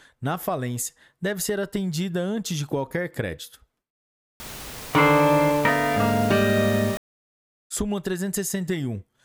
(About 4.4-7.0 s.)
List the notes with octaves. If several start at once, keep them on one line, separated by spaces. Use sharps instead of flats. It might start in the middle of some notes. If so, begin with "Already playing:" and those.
D3 D#3 D4 C5
A3 B3 A#4 F5
G#2 A#3
G3 D#5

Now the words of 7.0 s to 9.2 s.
Súmula 361.